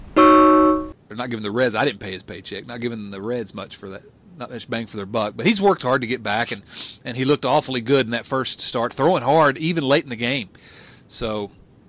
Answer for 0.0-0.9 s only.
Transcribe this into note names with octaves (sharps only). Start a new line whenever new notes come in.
D#4 F#4 C#5 C#6 E6